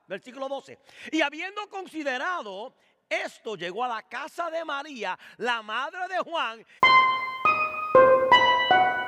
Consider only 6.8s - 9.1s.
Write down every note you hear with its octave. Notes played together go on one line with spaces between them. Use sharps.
C6
D#6
C5
B5
F#5